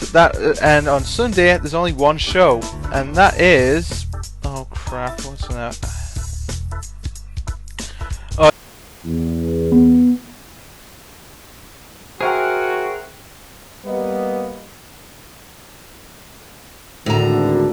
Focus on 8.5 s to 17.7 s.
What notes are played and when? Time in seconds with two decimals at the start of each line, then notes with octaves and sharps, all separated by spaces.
9.05 E2
9.72 B3
12.21 F#4 G#4 A#4 C5 E5 F#5 G5
13.86 G3 A#3 B3 D#5
17.06 G#1 D2 A2 D3 A#5